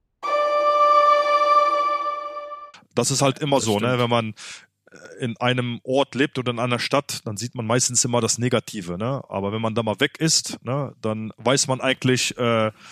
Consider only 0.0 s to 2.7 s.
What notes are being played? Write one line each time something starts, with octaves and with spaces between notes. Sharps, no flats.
D5 D6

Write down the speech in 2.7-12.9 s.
das ist halt immer das so, ne? stimmt. ne? wenn man in einem Ort lebt oder in einer Stadt, dann sieht man meistens immer das Negative. Ne? Aber wenn man da mal weg ist, ne, dann weiß man eigentlich, äh,